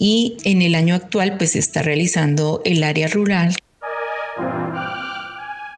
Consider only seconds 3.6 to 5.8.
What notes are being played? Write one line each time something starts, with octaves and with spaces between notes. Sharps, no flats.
A#4 D5 D#5 G#5
G2 A#2 E3 C4 F4
G5 D6 F6 F#6
G#5